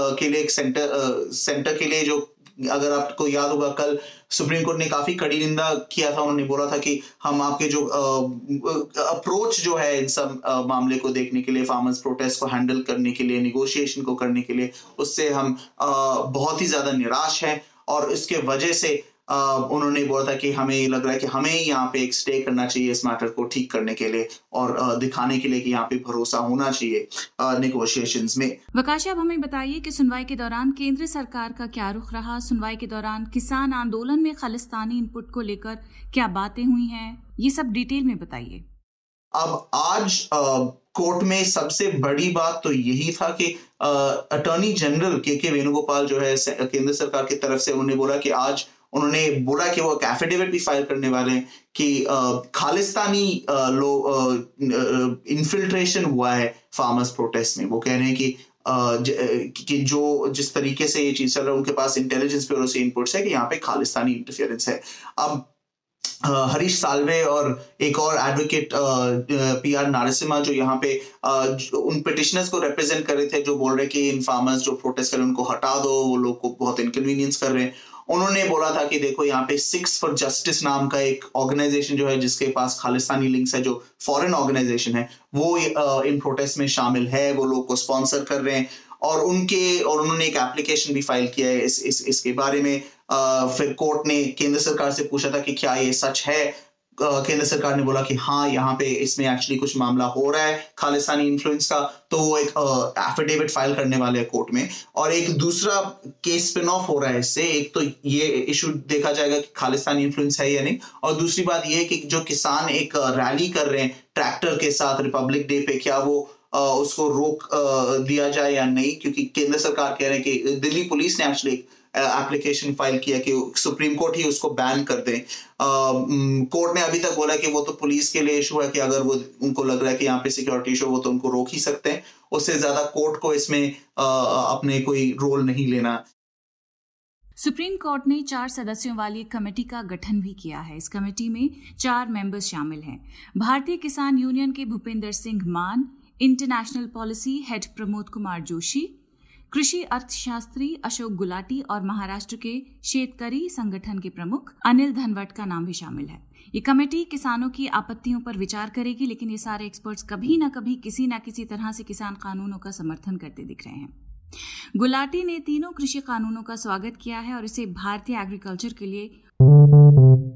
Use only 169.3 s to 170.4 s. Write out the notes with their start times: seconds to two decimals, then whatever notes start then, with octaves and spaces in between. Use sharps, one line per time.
169.40 C3
169.48 D3
169.72 D3
169.97 C3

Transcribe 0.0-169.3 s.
के लिए एक सेंटर सेंटर के लिए जो अगर आपको याद होगा, कल सुप्रीम कोर्ट ने काफ़ी कड़ी निंदा किया था। उन्होंने बोला था कि हम आपके जो अप्रोच जो है इन सब मामले को देखने के लिए, फार्मर्स प्रोटेस्ट को हैंडल करने के लिए निगोशिएशन को करने के लिए, उससे हम बहुत ही ज़्यादा निराश हैं। और इसके वजह से उन्होंने बोला था कि हमें ये लग रहा है कि हमें यहाँ पे एक स्टे करना चाहिए इस मैटर को ठीक करने के लिए और दिखाने के लिए कि यहाँ पे भरोसा होना चाहिए निगोशिएशन में। वकाश अब हमें बताइए कि सुनवाई के दौरान केंद्र सरकार का क्या रुख रहा? सुनवाई के दौरान किसान आंदोलन में खालिस्तानी इनपुट को लेकर क्या बातें हुई हैं? ये सब डिटेल में बताइए। अब आज कोर्ट में सबसे बड़ी बात तो यही था कि अटॉर्नी जनरल के के वेणुगोपाल जो है केंद्र सरकार की तरफ़ से उन्होंने बोला कि आज उन्होंने बोला कि वो एक एफिडेविट भी फ़ाइल करने वाले हैं कि खालिस्तानी लो इन्फिल्ट्रेशन हुआ है फार्मर्स प्रोटेस्ट में। वो कह रहे हैं कि कि जो, जिस तरीके से ये चीज़ चल रहा है, उनके पास इंटेलिजेंस ब्यूरो से इनपुट्स है कि यहाँ पे खालिस्तानी इंटरफियरेंस है। अब हरीश सालवे और एक और एडवोकेट पी आर नारसिम्हा जो यहाँ पे उन पिटिशनर्स को रिप्रेजेंट कर रहे थे, जो बोल रहे कि इन फार्मर्स जो प्रोटेस्ट कर रहे हैं, उनको हटा दो, वो लोग को बहुत इनकन्वीनियंस कर रहे हैं। उन्होंने बोला था कि देखो यहाँ पे सिक्स फॉर जस्टिस नाम का एक ऑर्गेनाइजेशन जो है जिसके पास खालिस्तानी लिंक्स है जो फॉरेन ऑर्गेनाइजेशन है वो इन प्रोटेस्ट में शामिल है वो लोग को स्पॉन्सर कर रहे हैं। और उनके और उन्होंने एक एप्लीकेशन भी फ़ाइल किया है इस, इस इसके बारे में। आ, फिर कोर्ट ने केंद्र सरकार से पूछा था कि क्या ये सच है? केंद्र सरकार ने बोला कि हाँ यहाँ पे इसमें एक्चुअली कुछ मामला हो रहा है, खालिस्तानी इन्फ्लुएंस का तो वो एक एफिडेविट फ़ाइल करने वाले हैं कोर्ट में। और एक दूसरा केस स्पिन ऑफ़ हो रहा है इससे, एक तो ये इशू देखा जाएगा कि खालिस्तानी इन्फ्लुएंस है या नहीं। और दूसरी बात ये कि जो किसान एक रैली कर रहे हैं ट्रैक्टर के साथ रिपब्लिक डे पे, क्या वो उसको रोक दिया जाए या नहीं? क्योंकि केंद्र सरकार कह रहे हैं कि दिल्ली पुलिस ने एक्चुअली एप्लीकेशन फ़ाइल किया कि सुप्रीम कोर्ट ही उसको बैन कर दे। कोर्ट ने अभी तक बोला कि वो तो पुलिस के लिए इशू है कि अगर वो उनको लग रहा है कि यहाँ पे सिक्योरिटी इशू वो तो उनको रोक ही सकते हैं। उससे ज़्यादा कोर्ट को इसमें आ, अपने कोई रोल नहीं लेना। सुप्रीम कोर्ट ने चार सदस्यों वाली एक कमेटी का गठन भी किया है। इस कमेटी में चार मेंबर्स शामिल हैं। भारतीय किसान यूनियन के Bhupinder Singh Mann international policy head Pramod Kumar Joshi कृषि अर्थशास्त्री अशोक गुलाटी और महाराष्ट्र के शेतकारी संगठन के प्रमुख अनिल धनवट का नाम भी शामिल है। ये कमेटी किसानों की आपत्तियों पर विचार करेगी, लेकिन ये सारे एक्सपर्ट्स कभी न कभी किसी न किसी तरह से किसान कानूनों का समर्थन करते दिख रहे हैं। गुलाटी ने तीनों कृषि कानूनों का स्वागत किया है और इसे भारतीय एग्रीकल्चर के लिए